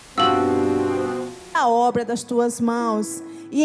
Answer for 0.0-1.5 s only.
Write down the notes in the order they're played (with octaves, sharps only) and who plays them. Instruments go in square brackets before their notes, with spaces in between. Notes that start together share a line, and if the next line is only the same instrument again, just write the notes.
[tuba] G2 [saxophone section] B2 B3 C4 [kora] F3 F#4 [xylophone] E6 F#7